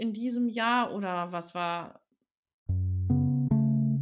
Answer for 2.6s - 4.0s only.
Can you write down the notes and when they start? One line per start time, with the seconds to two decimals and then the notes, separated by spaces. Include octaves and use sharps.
2.69 F#2
3.10 C#3 B3
3.51 C#3 A3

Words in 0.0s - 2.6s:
in diesem Jahr oder was war